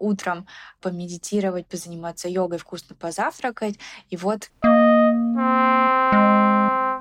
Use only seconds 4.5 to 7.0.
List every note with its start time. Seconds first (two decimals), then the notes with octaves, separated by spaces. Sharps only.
4.64 A#3 D#5
5.38 C4
6.12 G#3